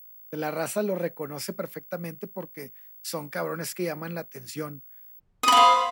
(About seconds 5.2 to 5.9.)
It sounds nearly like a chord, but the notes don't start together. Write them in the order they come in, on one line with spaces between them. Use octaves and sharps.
D#6 B5 F5 C5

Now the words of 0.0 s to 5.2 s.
La raza lo reconoce perfectamente porque son cabrones que llaman la atención.